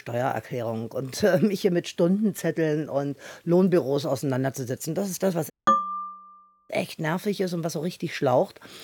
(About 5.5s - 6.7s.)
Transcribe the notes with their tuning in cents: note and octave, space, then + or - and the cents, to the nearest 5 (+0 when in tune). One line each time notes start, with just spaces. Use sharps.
D6 +20